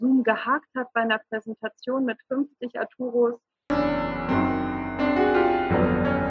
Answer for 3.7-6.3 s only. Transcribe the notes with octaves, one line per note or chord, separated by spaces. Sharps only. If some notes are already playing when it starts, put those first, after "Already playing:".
Already playing: F#1 E2 C#4 D4
F#2 D#3 F#3 C4
C4 D4
F#4 G#4
F4 G4
G1 F2 D3 F#3 B3
C#4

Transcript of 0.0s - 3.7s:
Zoom gehakt hat bei einer Präsentation mit 50 Arturos,